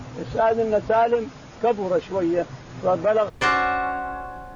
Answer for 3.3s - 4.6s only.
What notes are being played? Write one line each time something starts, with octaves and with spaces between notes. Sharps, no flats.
C#4 F#4 C5 D5